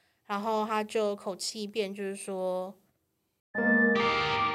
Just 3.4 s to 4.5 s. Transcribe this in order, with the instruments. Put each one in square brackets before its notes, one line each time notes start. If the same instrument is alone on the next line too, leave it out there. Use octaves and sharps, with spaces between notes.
[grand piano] G#3 A#3 [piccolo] A6
[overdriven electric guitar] G4 A#4 [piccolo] D6 [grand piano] D#6 C7